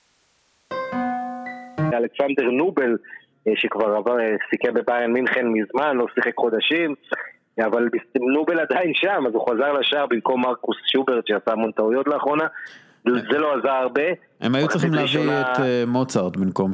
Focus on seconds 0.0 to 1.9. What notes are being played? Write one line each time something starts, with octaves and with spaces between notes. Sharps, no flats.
C5
B3
B6
D#3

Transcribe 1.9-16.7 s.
אלכסנדר נובל, שכבר עבר, סיכם בביירן מינכן מזמן, לא שיחק חודשים, אבל נובל עדיין שם, אז הוא חזר לשער במקום מרקוס שוברט שעשה המון טעויות לאחרונה, זה לא עזר הרבה. הם היו צריכים להביא את מוצרט במקום